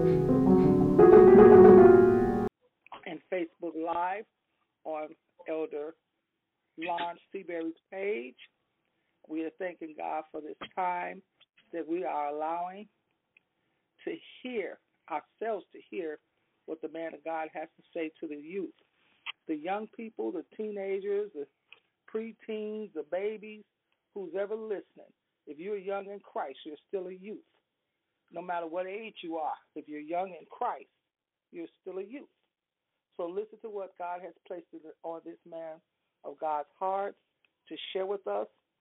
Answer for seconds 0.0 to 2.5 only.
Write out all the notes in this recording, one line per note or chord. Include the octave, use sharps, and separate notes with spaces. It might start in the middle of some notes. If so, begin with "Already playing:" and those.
Already playing: E3 F#4 G#4
C#3
C4
F#3
D3
D3
F3 F#4 G#4
A#2 F#4 G#4
G4
A#2 F#4 G#4
G3 F#4 G#4
F#4 G#4
A#2
F4 G4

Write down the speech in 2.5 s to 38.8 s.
and Facebook Live on Elder Lawrence Seabury's page. We are thanking God for this time that we are allowing to hear ourselves to hear what the man of God has to say to the youth, the young people, the teenagers, the preteens, the babies, who's ever listening If you're young in Christ, you're still a youth. No matter what age you are, if you're young in Christ, you're still a youth. So listen to what God has placed on this man of God's heart to share with us.